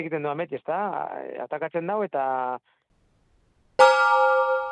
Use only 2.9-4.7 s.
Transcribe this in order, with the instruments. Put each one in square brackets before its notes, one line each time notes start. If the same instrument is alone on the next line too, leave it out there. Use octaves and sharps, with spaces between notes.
[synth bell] C5 G#5 A#5 D6 F6